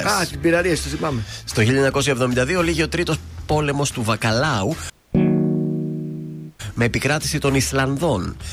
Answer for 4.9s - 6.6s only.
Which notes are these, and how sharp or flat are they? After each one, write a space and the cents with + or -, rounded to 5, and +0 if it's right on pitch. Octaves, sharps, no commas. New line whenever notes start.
D#3 +0 F#3 +0 A#3 +0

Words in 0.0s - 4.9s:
Α, την πειραρία, το θυμάμαι. Στο 1972 λύγει ο τρίτος πόλεμος του Βακαλάου